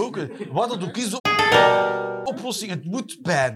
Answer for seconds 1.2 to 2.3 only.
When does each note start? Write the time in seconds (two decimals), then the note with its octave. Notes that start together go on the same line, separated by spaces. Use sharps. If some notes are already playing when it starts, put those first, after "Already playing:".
1.25 G#4
1.39 A4
1.52 B2 G3 A#4